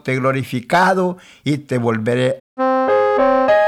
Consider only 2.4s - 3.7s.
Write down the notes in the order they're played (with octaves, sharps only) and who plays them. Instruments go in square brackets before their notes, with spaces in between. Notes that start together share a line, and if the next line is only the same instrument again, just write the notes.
[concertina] C4
[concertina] G#4 [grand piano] C5
[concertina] C4 [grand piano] C#5
[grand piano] D#5 [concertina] G#5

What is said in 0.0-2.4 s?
te he glorificado y te volveré